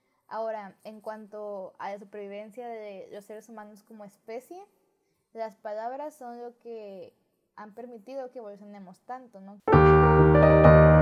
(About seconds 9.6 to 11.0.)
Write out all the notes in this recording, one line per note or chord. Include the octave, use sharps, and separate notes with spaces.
A4
D#2 G4
A#4
D#3
D5
D#5
D5
D#2 D#5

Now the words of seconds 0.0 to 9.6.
Ahora, en cuanto a la supervivencia de los seres humanos como especie, las palabras son lo que han permitido que evolucionemos tanto, ¿no?